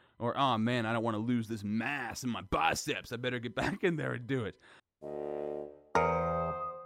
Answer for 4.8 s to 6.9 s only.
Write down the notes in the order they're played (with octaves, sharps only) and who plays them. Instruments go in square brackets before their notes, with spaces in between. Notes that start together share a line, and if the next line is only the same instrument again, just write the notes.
[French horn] D2 [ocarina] D#5
[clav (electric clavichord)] E2 [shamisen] A#4 [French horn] C5 [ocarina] D#6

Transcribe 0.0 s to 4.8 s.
Or oh man, I don't want to lose this mass in my biceps. I better get back in there and do it.